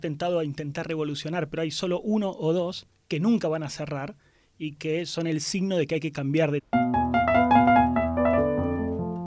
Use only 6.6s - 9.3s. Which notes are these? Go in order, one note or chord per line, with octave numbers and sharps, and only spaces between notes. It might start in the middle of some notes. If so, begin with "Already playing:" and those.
B2 F5
E2 G#5
E2 F5
E5
B3 F5
G#5
B2 F5
F5
E2 G#5
E2 E5
B3 D5
E5
D3 D5
F2
A3
F3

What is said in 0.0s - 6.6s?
tentado a intentar revolucionar, pero hay solo uno o dos que nunca van a cerrar y que son el signo de que hay que cambiar de